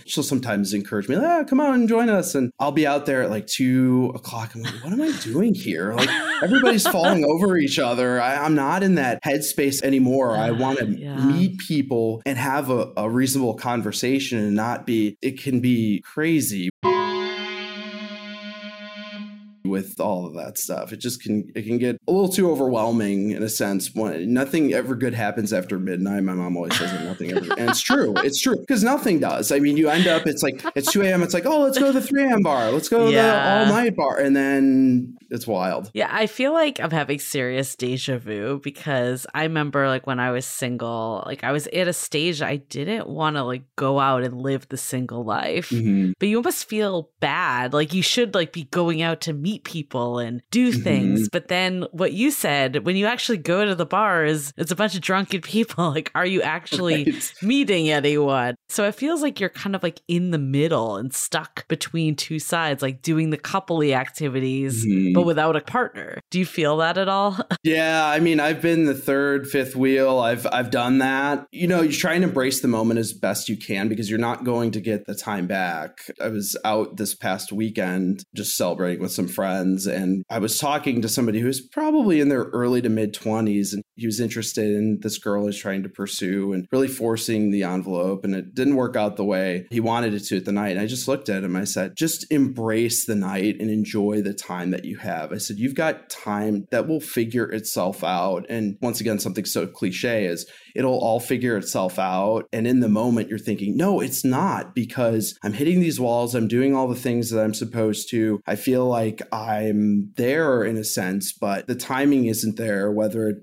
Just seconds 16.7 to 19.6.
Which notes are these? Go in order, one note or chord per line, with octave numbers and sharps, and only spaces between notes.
G#3 F#4 F5 B5